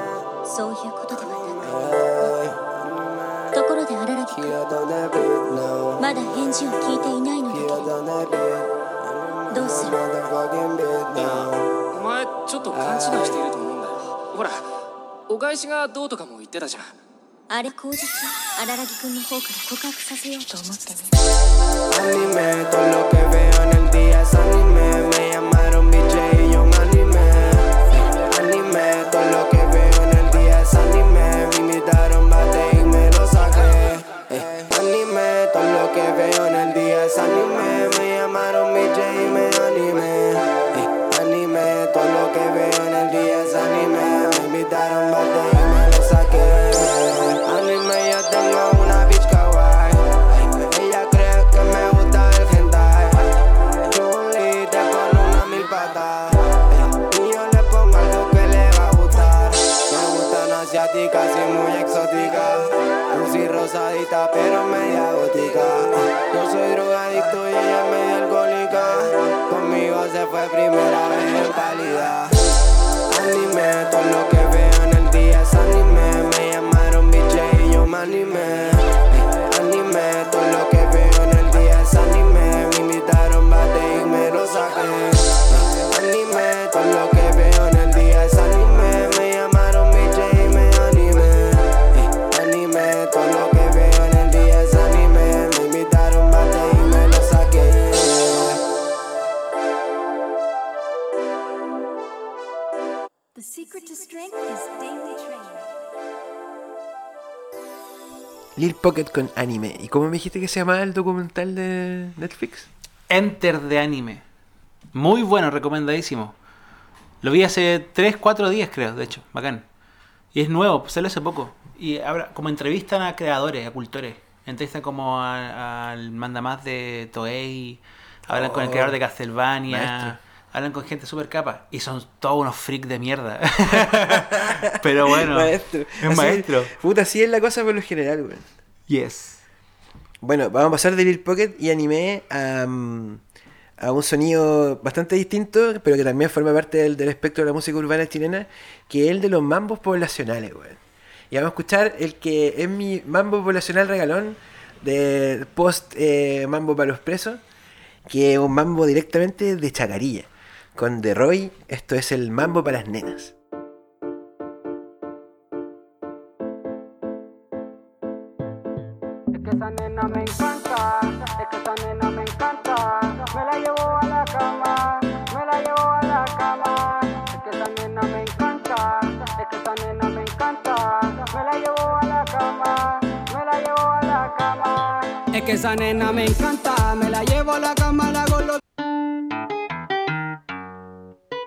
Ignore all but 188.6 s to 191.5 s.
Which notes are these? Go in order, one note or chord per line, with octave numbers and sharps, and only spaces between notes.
D4
A2
G#4
E2
G4
D#3
F#2
B4